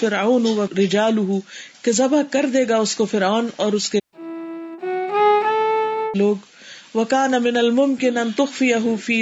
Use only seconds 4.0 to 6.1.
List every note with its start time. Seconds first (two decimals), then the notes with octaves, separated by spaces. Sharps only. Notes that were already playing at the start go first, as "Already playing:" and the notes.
4.16 E4
4.80 F#4
5.11 G#4
5.44 A4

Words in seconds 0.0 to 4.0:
فرعون و رجال کہ ذبح کر دے گا اس کو فرعون اور اس کے